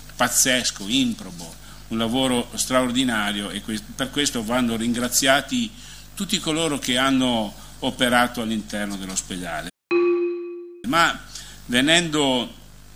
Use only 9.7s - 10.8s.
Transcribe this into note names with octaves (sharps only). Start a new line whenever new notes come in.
F4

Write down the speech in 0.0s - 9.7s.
pazzesco, improbo, un lavoro straordinario e per questo vanno ringraziati tutti coloro che hanno operato all'interno dell'ospedale.